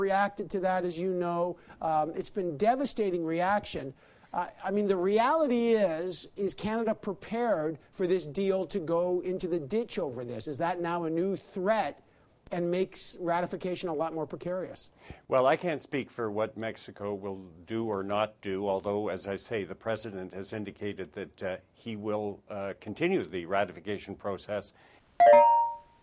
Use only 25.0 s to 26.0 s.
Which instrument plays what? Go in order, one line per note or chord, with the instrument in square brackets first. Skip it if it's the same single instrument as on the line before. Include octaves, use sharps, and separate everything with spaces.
[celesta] F5
D5
A#5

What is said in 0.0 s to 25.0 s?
reacted to that, as you know. Um, it's been devastating reaction. I mean, the reality is, is Canada prepared for this deal to go into the ditch over this? Is that now a new threat and makes ratification a lot more precarious. Well, I can't speak for what Mexico will do or not do, although, as I say, the president has indicated that uh, he will uh, continue the ratification process